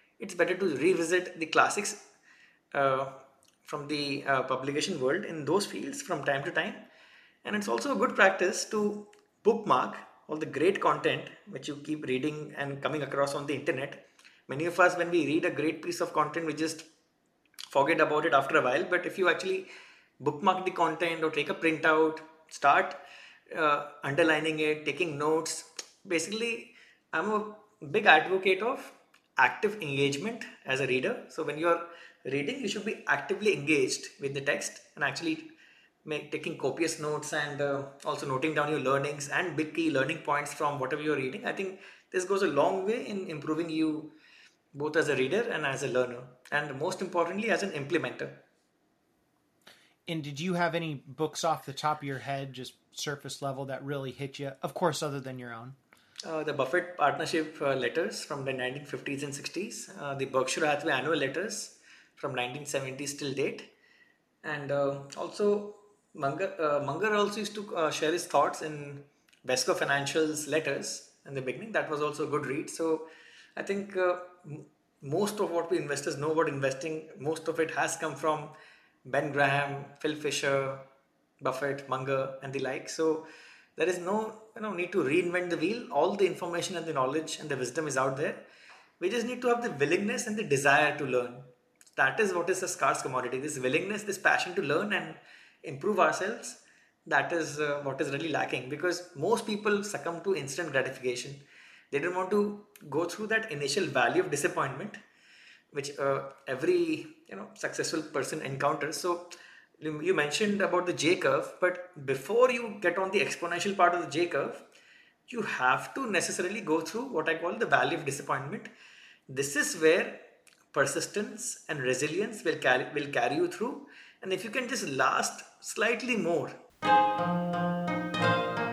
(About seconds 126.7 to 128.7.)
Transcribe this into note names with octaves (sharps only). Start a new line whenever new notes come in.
D#4 G#4 C5
F3
F3
D#4
D#5
A#2 C5 F5
A#3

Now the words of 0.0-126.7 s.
it's better to revisit the classics uh, from the uh, publication world in those fields from time to time. And it's also a good practice to bookmark all the great content which you keep reading and coming across on the internet. Many of us when we read a great piece of content we just forget about it after a while. But if you actually bookmark the content or take a printout start uh, underlining it taking notes basically i'm a big advocate of active engagement as a reader. So when you're reading you should be actively engaged with the text and actually make taking copious notes and uh, also noting down your learnings and big key learning points from whatever you're reading. I think this goes a long way in improving you both as a reader and as a learner and most importantly as an implementer. And did you have any books off the top of your head just surface level that really hit you? Of course other than your own. Uh, the Buffett partnership uh, letters from the 1950s and 60s, uh, the Berkshire Hathaway annual letters from 1970s till date, and uh, also Munger, uh, also used to uh, share his thoughts in Wesco Financial's letters in the beginning. That was also a good read. So I think most of what we investors know about investing, most of it has come from Ben Graham, Phil Fisher, Buffett, Munger, and the like. So there is no you know need to reinvent the wheel. All the information and the knowledge and the wisdom is out there. We just need to have the willingness and the desire to learn. That is what is a scarce commodity. This willingness, this passion to learn and improve ourselves. That is uh, what is really lacking because most people succumb to instant gratification. They don't want to go through that initial valley of disappointment, which uh, every you know successful person encounters. So you mentioned about the J curve, but before you get on the exponential part of the J curve, you have to necessarily go through what I call the valley of disappointment. This is where persistence and resilience will carry will carry you through. And if you can just last slightly more